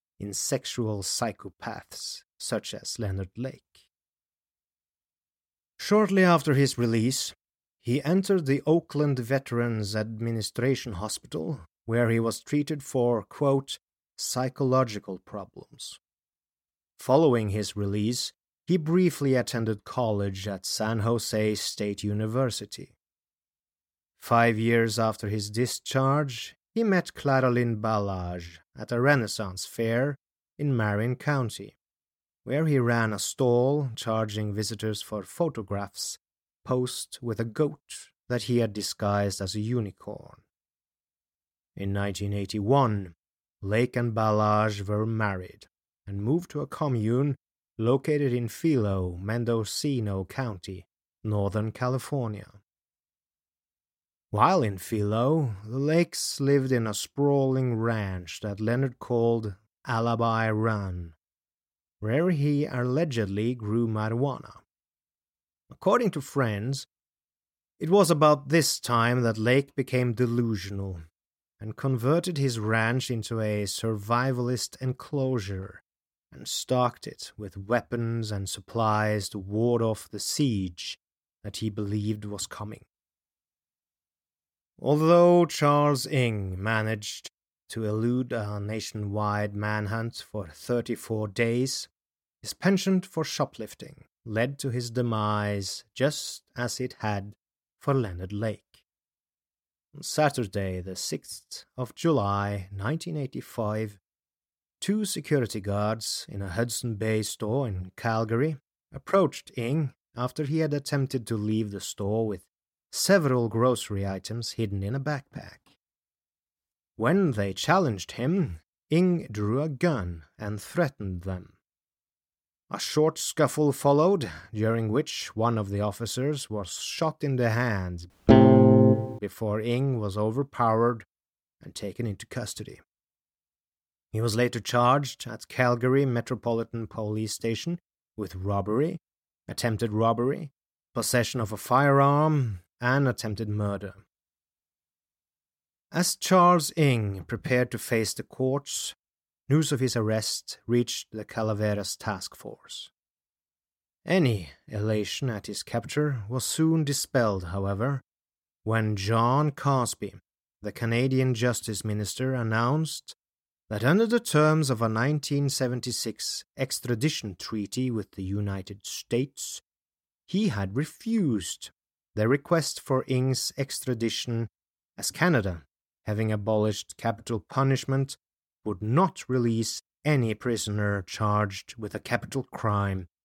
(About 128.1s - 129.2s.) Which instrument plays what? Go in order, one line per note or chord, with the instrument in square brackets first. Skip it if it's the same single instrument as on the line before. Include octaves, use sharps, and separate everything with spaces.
[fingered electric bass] A2 C3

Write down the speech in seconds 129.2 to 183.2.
before Ng was overpowered and taken into custody. He was later charged at Calgary Metropolitan Police Station with robbery, attempted robbery, possession of a firearm, and attempted murder. As Charles Ng prepared to face the courts, news of his arrest reached the Calaveras Task Force. Any elation at his capture was soon dispelled, however, when John Crosbie, the Canadian Justice Minister, announced that under the terms of a 1976 extradition treaty with the United States, he had refused the request for Ng's extradition as Canada, having abolished capital punishment, would not release any prisoner charged with a capital crime